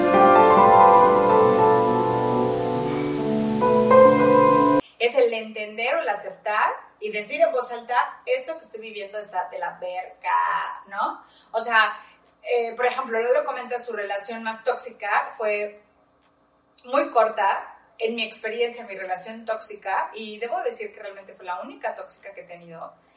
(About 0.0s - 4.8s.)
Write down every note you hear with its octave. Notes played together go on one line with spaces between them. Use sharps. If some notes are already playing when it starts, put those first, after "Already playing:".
Already playing: B2 G3 D4 F4 C5 D5
G3 G4 G5
A4 A5
C6
G3 B4 B5
B4 B5
G3 B4 B5
A4 A5
B2
A4 A5
B2
B2
D3
A3
A3 B4 B5
C5 C6
D3
B4 B5
D3